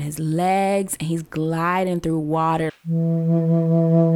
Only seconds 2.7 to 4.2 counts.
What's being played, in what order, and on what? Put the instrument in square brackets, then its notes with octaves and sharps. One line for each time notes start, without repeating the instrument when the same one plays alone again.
[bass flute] E3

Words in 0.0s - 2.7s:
his legs and he's gliding through water